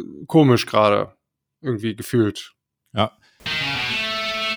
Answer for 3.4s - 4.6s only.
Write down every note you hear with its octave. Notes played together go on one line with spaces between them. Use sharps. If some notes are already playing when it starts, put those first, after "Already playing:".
D#3
C#3
B2
A3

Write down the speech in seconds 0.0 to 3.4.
komisch gerade, irgendwie gefühlt. Ja.